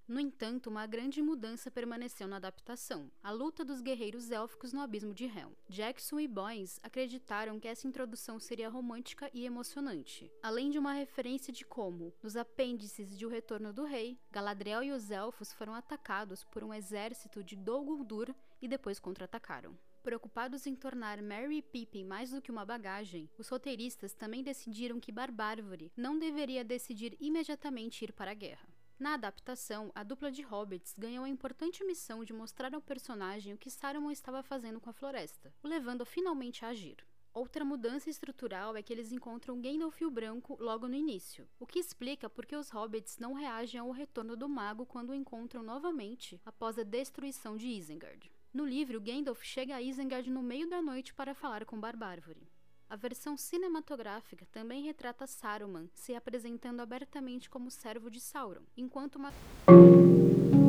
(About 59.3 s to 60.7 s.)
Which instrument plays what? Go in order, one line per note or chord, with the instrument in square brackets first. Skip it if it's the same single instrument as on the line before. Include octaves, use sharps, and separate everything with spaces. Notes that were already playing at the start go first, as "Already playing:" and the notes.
[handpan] C3 D#3 G3 C#4 [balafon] F3 F4
[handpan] C3 D#3 G3 C#4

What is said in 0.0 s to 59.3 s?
No entanto, uma grande mudança permaneceu na adaptação: a luta dos guerreiros élficos no abismo de Helm. Jackson e Boynes acreditaram que essa introdução seria romântica e emocionante, além de uma referência de como, nos apêndices de O Retorno do Rei, Galadriel e os elfos foram atacados por um exército de Dol Guldur e depois contra-atacaram. Preocupados em tornar Merry e Pippin mais do que uma bagagem, os roteiristas também decidiram que Barbárvore não deveria decidir imediatamente ir para a guerra. Na adaptação, a dupla de hobbits ganhou a importante missão de mostrar ao personagem o que Saruman estava fazendo com a floresta, o levando finalmente a agir. Outra mudança estrutural é que eles encontram Gandalf o Branco logo no início, o que explica por que os hobbits não reagem ao retorno do mago quando o encontram novamente após a destruição de Isengard. No livro, Gandalf chega a Isengard no meio da noite para falar com Barbárvore. A versão cinematográfica também retrata Saruman se apresentando abertamente como servo de Sauron, enquanto uma